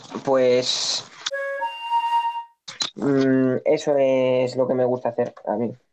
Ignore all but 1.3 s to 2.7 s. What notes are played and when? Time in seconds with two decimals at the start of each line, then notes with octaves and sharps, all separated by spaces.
1.31 C#5
1.61 A#5